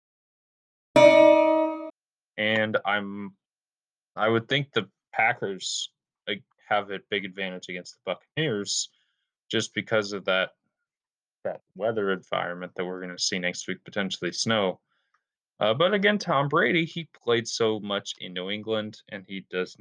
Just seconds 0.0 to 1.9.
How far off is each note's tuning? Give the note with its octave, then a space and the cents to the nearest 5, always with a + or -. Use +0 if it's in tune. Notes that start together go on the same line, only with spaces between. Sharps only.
D#4 +30 D5 +30